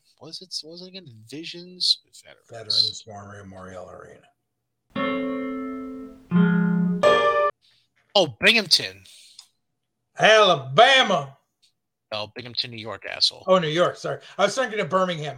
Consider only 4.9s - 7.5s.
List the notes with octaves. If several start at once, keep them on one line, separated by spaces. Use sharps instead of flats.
A3 C4 C#5
F3 G#3
G4 G#4 A#4 D5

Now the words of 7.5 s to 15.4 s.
Oh, Binghamton. Alabama. Oh, Binghamton, New York, asshole. Oh, New York. Sorry, I was thinking of Birmingham.